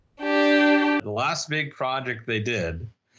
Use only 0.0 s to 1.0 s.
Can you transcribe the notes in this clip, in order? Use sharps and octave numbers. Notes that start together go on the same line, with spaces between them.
D4 G4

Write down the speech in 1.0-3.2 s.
the last big project they did